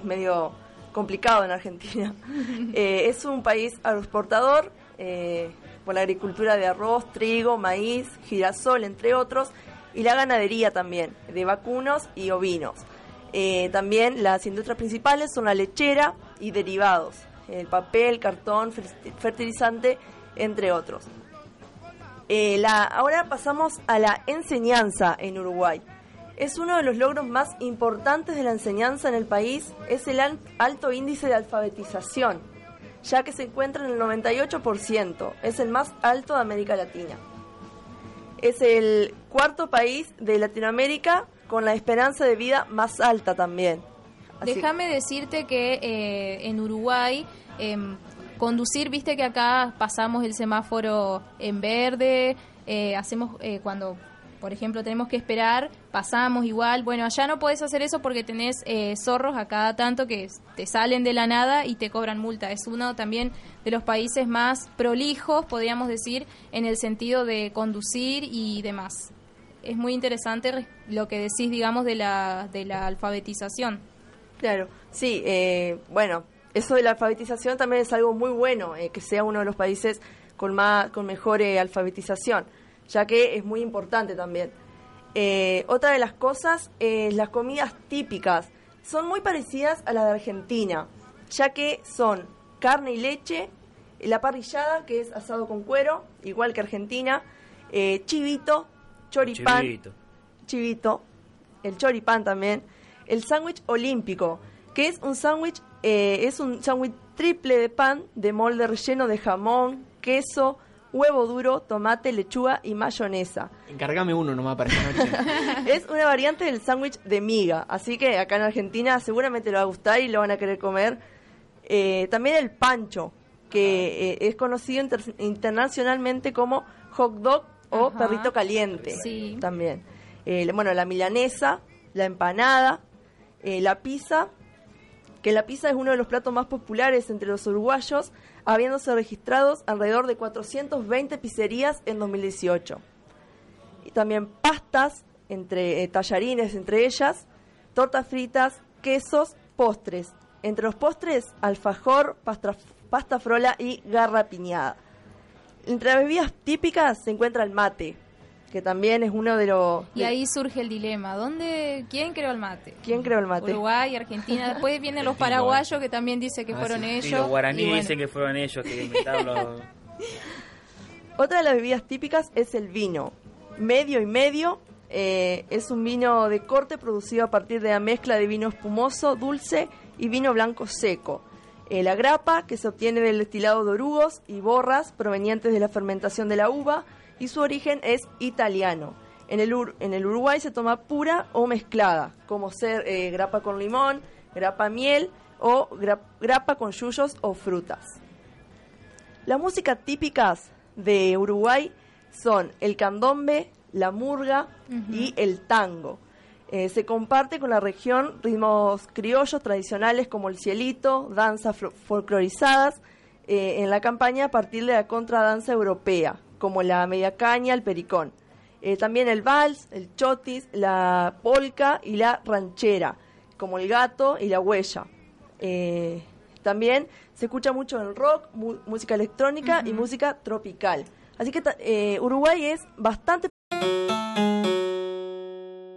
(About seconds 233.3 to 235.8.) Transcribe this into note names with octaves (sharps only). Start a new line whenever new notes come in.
F4
F#3 F#4
A3 A4
G#3 G#4
F#3 F#4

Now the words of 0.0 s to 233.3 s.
es medio complicado en Argentina. Eh, es un país agroexportador eh, por la agricultura de arroz, trigo, maíz, girasol, entre otros, y la ganadería también, de vacunos y ovinos. Eh, también las industrias principales son la lechera y derivados, el papel, cartón, fer- fertilizante, entre otros. Eh, la, ahora pasamos a la enseñanza en Uruguay. Es uno de los logros más importantes de la enseñanza en el país, es el al- alto índice de alfabetización, ya que se encuentra en el 98%, es el más alto de América Latina. Es el cuarto país de Latinoamérica con la esperanza de vida más alta también. Déjame decirte que eh, en Uruguay em, conducir, viste que acá pasamos el semáforo en verde, eh, hacemos eh, cuando, por ejemplo, tenemos que esperar, pasamos igual. Bueno, allá no podés hacer eso porque tenés eh, zorros a cada tanto que te salen de la nada y te cobran multa. Es uno también de los países más prolijos, podríamos decir, en el sentido de conducir y demás. Es muy interesante re- lo que decís, digamos, de la, de la alfabetización. Claro, sí, eh, bueno, eso de la alfabetización también es algo muy bueno, eh, que sea uno de los países con, más, con mejor eh, alfabetización, ya que es muy importante también. Eh, otra de las cosas, eh, las comidas típicas son muy parecidas a las de Argentina, ya que son carne y leche, la parrillada, que es asado con cuero, igual que Argentina, eh, chivito, choripán, Chivito. chivito, el choripán también, el sándwich olímpico, que es un sándwich, eh, es un sándwich triple de pan de molde relleno de jamón, queso, huevo duro, tomate, lechuga y mayonesa. Encárgame uno nomás para esta noche. Es una variante del sándwich de miga, así que acá en Argentina seguramente le va a gustar y lo van a querer comer. Eh, también el pancho, que eh, es conocido inter- internacionalmente como hot dog o Ajá. perrito caliente. Sí. También. Eh, bueno, la milanesa, la empanada, eh, la pizza, que la pizza es uno de los platos más populares entre los uruguayos, habiéndose registrados alrededor de 420 pizzerías en 2018 y también pastas, entre eh, tallarines entre ellas, tortas fritas, quesos, postres. Entre los postres, alfajor, pasta, pasta frola y garra piñada. Entre las bebidas típicas se encuentra el mate, que también es uno de los... Y ahí surge el dilema, ¿dónde quién creó el mate? ¿Quién creó el mate? Uruguay, Argentina, después vienen los paraguayos que también dice que Ah, fueron sí. ellos. Y los guaraníes bueno. dicen que fueron ellos que inventaron los... Otra de las bebidas típicas es el vino. Medio y medio eh, es un vino de corte producido a partir de la mezcla de vino espumoso, dulce y vino blanco seco. Eh, la grapa, que se obtiene del destilado de orugos y borras provenientes de la fermentación de la uva, y su origen es italiano. En el, Ur- en el Uruguay se toma pura o mezclada, como ser eh, grapa con limón, grapa miel o gra- grapa con yuyos o frutas. Las músicas típicas de Uruguay son el candombe, la murga y el tango. Eh, se comparte con la región ritmos criollos tradicionales como el cielito, danzas folclorizadas eh, en la campaña a partir de la contradanza europea, como la media caña, el pericón. Eh, también el vals, el chotis, la polca y la ranchera, como el gato y la huella. Eh, también se escucha mucho el rock, mu- música electrónica y música tropical. Así que eh, Uruguay es bastante